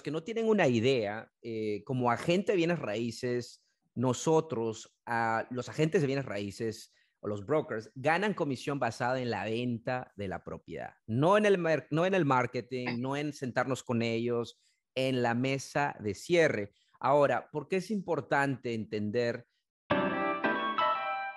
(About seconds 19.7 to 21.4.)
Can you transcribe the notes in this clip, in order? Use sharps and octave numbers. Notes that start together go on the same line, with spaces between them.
F#3 G3 C4 D4 E4
D4 E4 G4
A3 D4 E4 G4 B4
C#6
D#5 E5 A5 B5 E6
G5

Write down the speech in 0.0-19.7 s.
que no tienen una idea, eh, como agente de bienes raíces, nosotros, a los agentes de bienes raíces o los brokers, ganan comisión basada en la venta de la propiedad, no en el, no en el marketing, no en sentarnos con ellos, en la mesa de cierre. Ahora, ¿por qué es importante entender